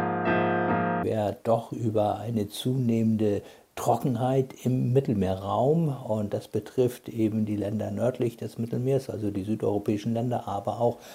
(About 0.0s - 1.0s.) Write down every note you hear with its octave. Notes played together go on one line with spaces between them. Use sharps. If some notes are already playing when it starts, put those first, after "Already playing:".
Already playing: G#2 F3 A#3 F5
G#2 F3 A#3 E5
G#2 F3 A#3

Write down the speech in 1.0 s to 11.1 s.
wir doch über eine zunehmende Trockenheit im Mittelmeerraum und das betrifft eben die Länder nördlich des Mittelmeers, also die südeuropäischen Länder, aber auch